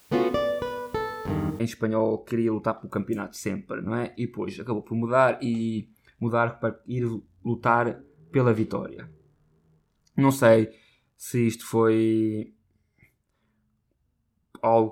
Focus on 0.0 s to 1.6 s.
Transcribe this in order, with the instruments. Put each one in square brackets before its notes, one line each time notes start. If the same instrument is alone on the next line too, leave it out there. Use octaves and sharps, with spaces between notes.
[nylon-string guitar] A3 B3 C#4 F4 F#4
D5
B4
A4
E2 G2 D#3